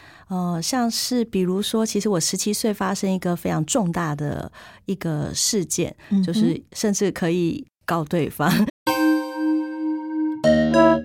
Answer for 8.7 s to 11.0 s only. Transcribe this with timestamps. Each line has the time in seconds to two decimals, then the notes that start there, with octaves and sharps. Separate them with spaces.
8.87 D#4 C5 G5
10.44 D#2 D#5
10.74 E4 C#5